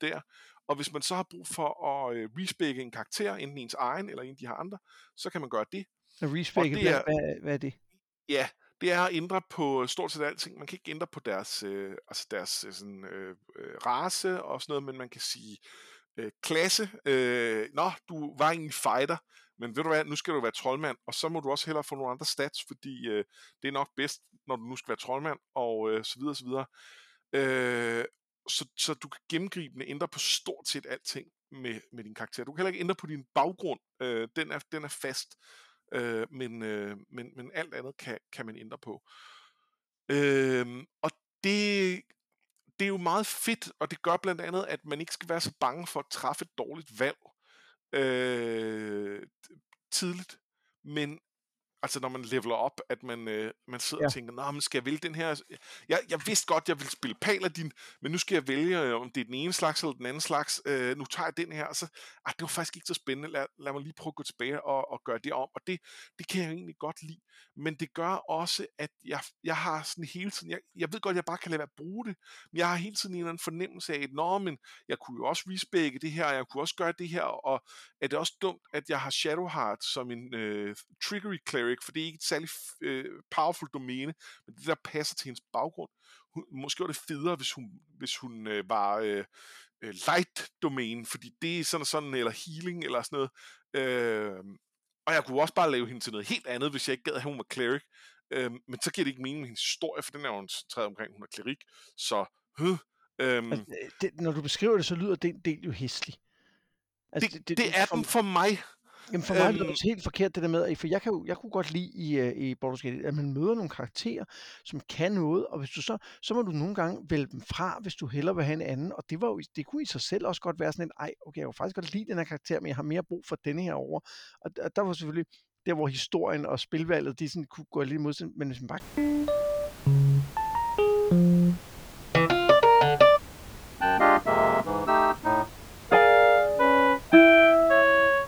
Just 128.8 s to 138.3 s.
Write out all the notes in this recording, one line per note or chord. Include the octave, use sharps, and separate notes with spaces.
D4
D5
C#3
A5
A#5
G#4
F3
E3
F4
D5
A#4
D3
D5
F#2 G5 A5 F#6
G#3 D4 F4 G4 D#5 F5
F2 C3 G#3 A#3 E5
G#2 E3
A3 D#4 G4 E6
A2 D#4
G#4 A#4 D5 F5 G#5
C#4 B4
E4 E5 G5
C#5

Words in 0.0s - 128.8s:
der. Og hvis man så har brug for at øh, respecke en karakter, enten ens egen eller en af de her andre, så kan man gøre det. Respecke, hvad, hvad, hvad er det? Ja, det er at ændre på stort set alting. Man kan ikke ændre på deres, øh, altså deres øh, sådan, øh, øh, race og sådan noget, men man kan sige øh, klasse. Øh, Nå, du var egentlig fighter, men ved du hvad, nu skal du være troldmand, og så må du også hellere få nogle andre stats, fordi øh, det er nok bedst, når du nu skal være troldmand, og øh, så videre, så videre. Øh, så, så du kan gennemgribende ændre på stort set alting med, med din karakter. Du kan heller ikke ændre på din baggrund. Øh, den, er, den er fast øh, men, øh, men, men alt andet kan, kan man ændre på. Øh, og det, det er jo meget fedt, og det gør blandt andet, at man ikke skal være så bange for at træffe et dårligt valg øh, tidligt. Men altså når man leveler op, at man, øh, man sidder ja. og tænker, Nå, men skal jeg vælge den her? Jeg, jeg vidste godt, jeg ville spille Paladin, men nu skal jeg vælge, øh, om det er den ene slags eller den anden slags. Øh, nu tager jeg den her, og så, ah, det var faktisk ikke så spændende. Lad, lad mig lige prøve at gå tilbage og, og gøre det om. Og det, det kan jeg egentlig godt lide. Men det gør også, at jeg, jeg har sådan hele tiden, jeg, jeg ved godt, jeg bare kan lade være at bruge det, men jeg har hele tiden en eller anden fornemmelse af, at Nå, men jeg kunne jo også respække det her, og jeg kunne også gøre det her, og er det også dumt, at jeg har Shadowheart som en øh, triggery cleric, cleric, for det er ikke et særlig øh, powerful domæne, men det der passer til hendes baggrund. Hun, måske var det federe, hvis hun, hvis hun øh, var øh, øh, light domæne, fordi det er sådan sådan, eller healing, eller sådan noget. Øh, og jeg kunne også bare lave hende til noget helt andet, hvis jeg ikke gad at hun var cleric. Øh, men så giver det ikke mening med hendes historie, for den er jo træet omkring, hun er cleric. Så, øh, Øhm, altså, det, når du beskriver det, så lyder det en del jo hæslig. Altså, det, det, det, det er den for mig. Jamen for mig øhm, er det også helt forkert det der med, for jeg, kan jo, jeg kunne godt lide i, uh, i Baldur's Gate, at man møder nogle karakterer, som kan noget, og hvis du så, så må du nogle gange vælge dem fra, hvis du hellere vil have en anden, og det, var jo, det kunne i sig selv også godt være sådan en, ej, okay, jeg kunne faktisk godt lide den her karakter, men jeg har mere brug for denne her over. Og der, der var selvfølgelig, der hvor historien og spilvalget, de sådan kunne gå lidt modsat, men hvis man bare